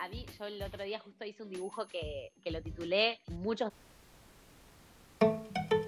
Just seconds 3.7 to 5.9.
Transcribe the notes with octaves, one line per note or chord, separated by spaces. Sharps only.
A3
F#5
A4